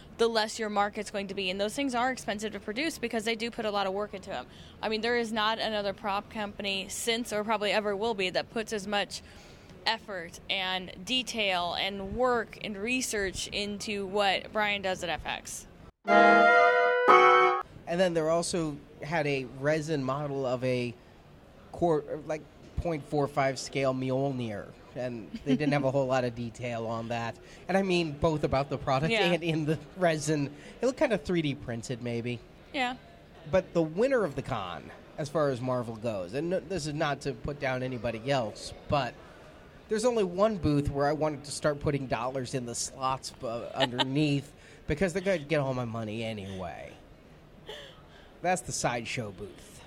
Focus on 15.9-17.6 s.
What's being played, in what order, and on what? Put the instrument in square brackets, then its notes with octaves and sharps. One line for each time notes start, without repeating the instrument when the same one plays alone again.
[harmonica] E3 G#3 A#3 [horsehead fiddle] D#5 F5
[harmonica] B4
[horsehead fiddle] F#4 G5 [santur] G#4 C#6 E6